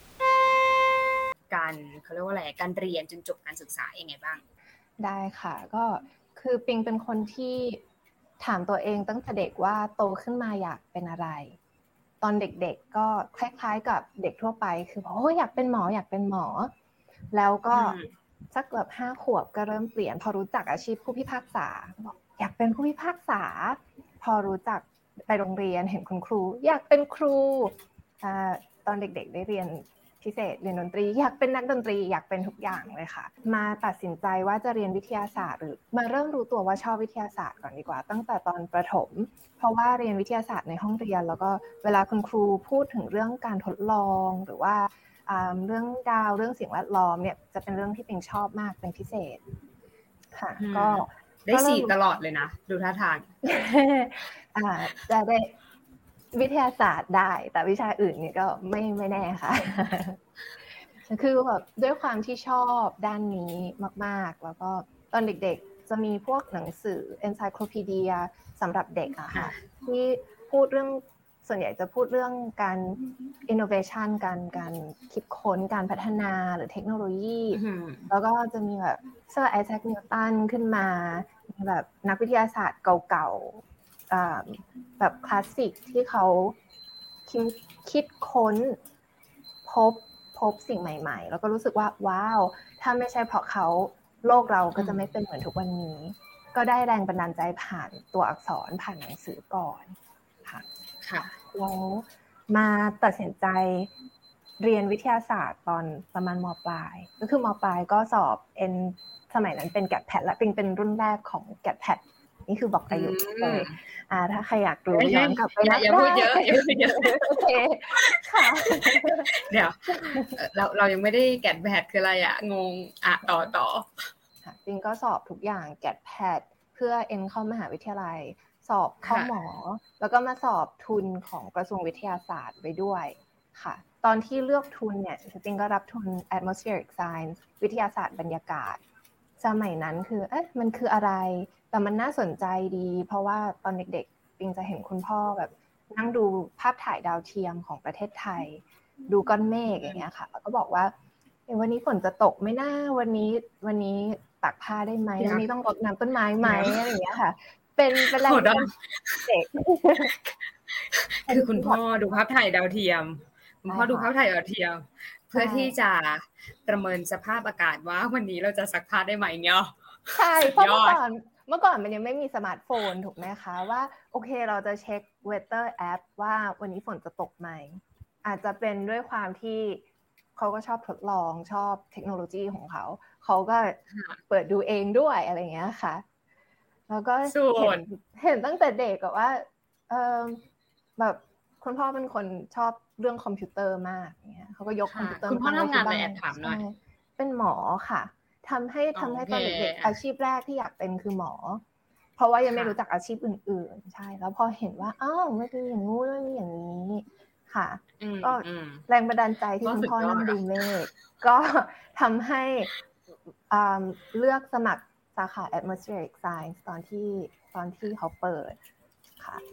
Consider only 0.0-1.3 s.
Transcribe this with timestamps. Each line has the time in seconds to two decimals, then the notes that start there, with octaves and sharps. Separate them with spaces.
0.21 C5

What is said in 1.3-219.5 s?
การเขาเรียกว่าอะไรการเรียนจนจบการศึกษายังไงบ้างได้ค่ะ ก็คือปิงเป็นคนที่ถามตัวเองตั้งแต่เด็กว่าโตขึ้นมาอยากเป็นอะไรตอนเด็กๆก็คล้ายๆกับเด็กทั่วไป คือบอกโอ้อยากเป็นหมออยากเป็นหมอแล้วก็สักเกือบห้าขวบก็เริ่มเปลี่ยน พอรู้จักอาชีพผู้พิพากษาบอกอยากเป็นผู้พิพากษาพอรู้จักไปโรงเรียนเห็นคุณครู อยากเป็นครูตอนเด็กๆได้เรียนพิเศษเรียนดนตรี อยากเป็นนักดนตรีอยากเป็นทุกอย่างเลยค่ะมาตัดสินใจว่าจะเรียนวิทยาศาสตร์ หรือมาเริ่มรู้ตัวว่าชอบวิทยาศาสตร์ก่อนดีกว่า ตั้งแต่ตอนประถมเพราะว่าเรียนวิทยาศาสตร์ในห้องเรียน แล้วก็เวลาคุณครูพูดถึงเรื่องการทดลองหรือว่าเรื่องดาวเรื่องสิ่งแวดล้อมเนี่ยจะเป็นเรื่องที่เป็นชอบมากเป็นพิเศษค่ะ ก็ได้สี่ตลอดเลยนะ ดูท่าทางอ่าจะได้วิทยาศาสตร์ได้ แต่วิชาอื่นเนี่ยก็ไม่ไม่แน่ค่ะคือแบบด้วยความที่ชอบด้านนี้มาก ๆ แล้วก็ ตอนเด็กๆ จะมีพวกหนังสือ encyclopedia สำหรับเด็กอะค่ะที่พูดเรื่องส่วนใหญ่จะพูดเรื่องการ innovation การการ คิดค้นการพัฒนาหรือเทคโนโลยีแล้วก็จะมีแบบเซอร์ไอแซคนิวตันขึ้นมาแบบนักวิทยาศาสตร์เก่าแบบคลาสสิกที่เขาคิดค้นพบพบสิ่งใหม่ ๆ แล้วก็รู้สึกว่าว้าวถ้าไม่ใช่เพราะเขาโลกเราก็จะไม่เป็นเหมือนทุกวันนี้ก็ได้แรงบันดาลใจผ่านตัวอักษรผ่านหนังสือก่อนค่ะค่ะแล้วมาตัดสินใจเรียนวิทยาศาสตร์ตอนประมาณมปลาย ก็คือมปลายก็สอบเอ็นสมัยนั้นเป็นแกดแพดและเป็นเป็นรุ่นแรกของแกดแพดนี่คือบอกอายุเลยอ่า ถ้าใครอยากรู้ย้อนกลับไปนะอย่าพูดเยอะอย่าพูดเยอะโอเคค่ะเดี๋ยวเราเรายังไม่ได้แกดแพดคืออะไรอะงงอะต่อต่อจริงก็สอบทุกอย่างแกดแพดเพื่อเอ็นเข้ามหาวิทยาลัยสอบเข้าหมอแล้วก็มาสอบทุนของกระทรวงวิทยาศาสตร์ไปด้วยค่ะตอนที่เลือกทุนเนี่ยจริงก็รับทุน atmospheric science วิทยาศาสตร์บรรยากาศ สมัยนั้นคือ เอ๊ะมันคืออะไรแต่มันน่าสนใจดี เพราะว่าตอนเด็กๆปิงจะเห็นคุณพ่อแบบนั่งดูภาพถ่ายดาวเทียมของประเทศไทยดูก้อนเมฆอย่างเงี้ยค่ะ แล้วก็บอกว่าวันนี้ฝนจะตกไม่น่าวันนี้วันนี้ตักผ้าได้ไหมวันนี้ต้องรดน้ำต้นไม้ไหมอะไรอย่างเงี้ยค่ะเป็นเป็นแรงเด็กคือคุณพ่อดูภาพถ่ายดาวเทียมคุณพ่อดูภาพถ่ายดาวเทียมเพื่อที่จะประเมินสภาพอากาศว่าวันนี้เราจะซักผ้าได้ไหมเงี้ยใช่เพราะเมื่อก่อนเมื่อก่อนมันยังไม่มีสมาร์ทโฟนถูกไหมคะว่า โอเคเราจะเช็ค weather app ว่าวันนี้ฝนจะตกไหม อาจจะเป็นด้วยความที่เขาก็ชอบทดลองชอบเทคโนโลยีของเขาเขาก็เปิดดูเองด้วยอะไรเงี้ยค่ะแล้วก็เห็นเห็นตั้งแต่เด็กกับว่าเออแบบคุณพ่อเป็นคนชอบ เรื่องคอมพิวเตอร์มากเนี่ยเขาก็ยกคอมพิวเตอร์คุณพ่อทำงานอะไรแอบถามหน่อยเป็นหมอค่ะทำให้ทำให้ตอนเด็กๆอาชีพแรกที่อยากเป็นคือหมอเพราะว่ายังไม่รู้จักอาชีพอื่น ๆ ใช่ แล้วพอเห็นว่าอ้าวไม่เป็นอย่างงู้นไม่มีอย่างนี้ค่ะก็แรงบันดาลใจที่คุณพ่อนั่งดูเมฆก็ทำให้เลือกสมัคร สาขา atmospheric science ตอนที่ ตอนที่เขาเปิดค่ะ